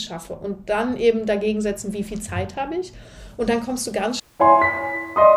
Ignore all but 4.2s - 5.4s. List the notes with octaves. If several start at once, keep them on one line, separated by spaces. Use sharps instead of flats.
E4 C#5 G#5 C6
B6
D5 D#5 C6 D#6